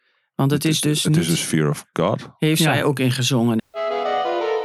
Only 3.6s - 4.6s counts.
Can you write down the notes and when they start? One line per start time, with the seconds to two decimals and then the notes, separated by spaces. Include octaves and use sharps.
3.76 G#4 E5
3.91 B3 G#4 F5
4.05 D5 D#5 F#5
4.25 F4 B4
4.40 A4 A#4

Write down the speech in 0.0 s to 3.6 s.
Want het is dus het niet, is dus Fear of God. heeft Ja. zij ook in gezongen.